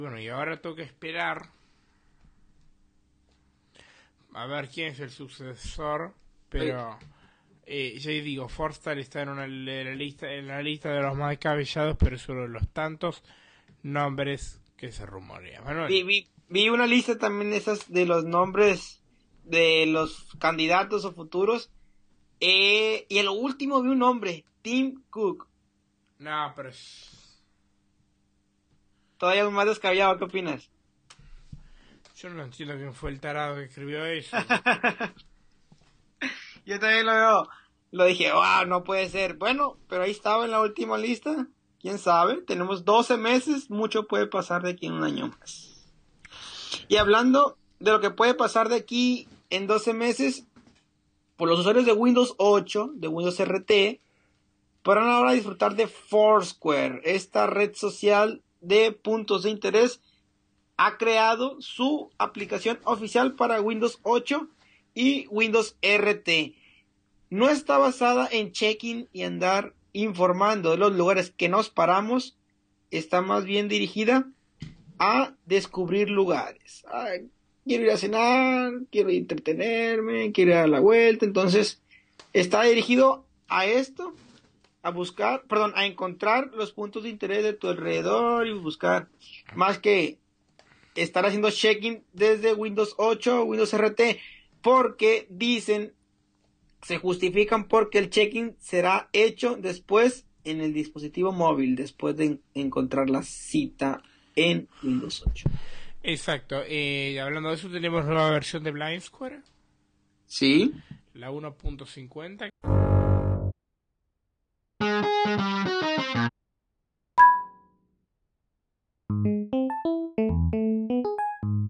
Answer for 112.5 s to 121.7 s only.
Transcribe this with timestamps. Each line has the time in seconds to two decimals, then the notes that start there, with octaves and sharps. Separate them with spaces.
112.64 G1 F#2
114.81 G#3
115.03 G#4
115.25 G#3
115.39 G3
115.66 F#4
115.82 D#4
115.98 C4
116.15 A#2
117.18 B5 G#6
119.10 G#2
119.25 G#3
119.53 C4
119.70 A5
119.85 E4
120.18 A3
120.29 E2
120.53 A3
120.90 B3
121.05 G#4
121.18 G#5
121.43 G#2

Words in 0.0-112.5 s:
bueno, y ahora toca esperar a ver quién es el sucesor, pero eh, ya digo, Forstar está en, una, la lista, en la lista de los más descabellados, pero es uno de los tantos nombres que se rumorean. Vi, vi, una lista también esas de los nombres de los candidatos o futuros. Eh, y el último vi un nombre, Tim Cook. No, pero Todavía más descabellado, ¿qué opinas? Yo no entiendo quién fue el tarado que escribió eso. Yo también lo veo, lo dije, wow, no puede ser. Bueno, pero ahí estaba en la última lista. ¿Quién sabe? Tenemos 12 meses, mucho puede pasar de aquí en un año más. Y hablando de lo que puede pasar de aquí en 12 meses, por los usuarios de Windows 8, de Windows RT, podrán ahora disfrutar de Foursquare, esta red social de puntos de interés ha creado su aplicación oficial para Windows 8 y Windows RT. No está basada en checking y andar informando de los lugares que nos paramos. Está más bien dirigida a descubrir lugares. quiero ir a cenar, quiero entretenerme, quiero ir a la vuelta. Entonces, está dirigido a esto, a buscar, perdón, a encontrar los puntos de interés de tu alrededor y buscar más que estar haciendo checking desde Windows 8 o Windows RT porque dicen se justifican porque el checking será hecho después en el dispositivo móvil después de encontrar la cita en Windows 8. Exacto. Eh, hablando de eso, tenemos nueva versión de Blind Square. Sí. La 1.50